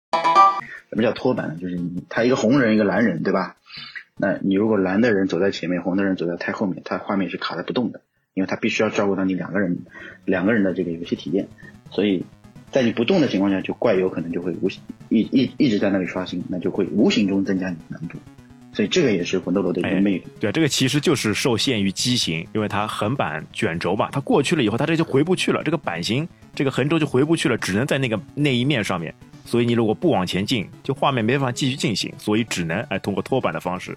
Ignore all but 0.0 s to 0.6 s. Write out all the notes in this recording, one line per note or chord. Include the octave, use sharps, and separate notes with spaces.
E3 E4
E3 E4
G3 G4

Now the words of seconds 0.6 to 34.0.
什么叫拖板呢？就是你他一个红人一个蓝人，对吧？那你如果蓝的人走在前面，红的人走在太后面，他画面是卡在不动的，因为他必须要照顾到你两个人两个人的这个游戏体验，所以在你不动的情况下，就怪有可能就会无形一一一直在那里刷新，那就会无形中增加你的难度，所以这个也是魂斗罗的一个魅力。对，这个其实就是受限于机型，因为它横版卷轴吧，它过去了以后，它这就回不去了，这个版型这个横轴就回不去了，只能在那个那一面上面。所以你如果不往前进，就画面没办法继续进行，所以只能哎通过拖板的方式。